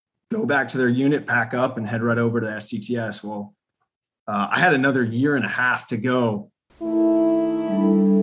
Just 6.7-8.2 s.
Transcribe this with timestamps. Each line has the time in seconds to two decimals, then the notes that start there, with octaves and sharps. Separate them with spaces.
6.82 D#3 A3 E4
7.68 G3 D4 A4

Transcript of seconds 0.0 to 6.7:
go back to their unit, pack up, and head right over to STTS. Well, uh, I had another year and a half to go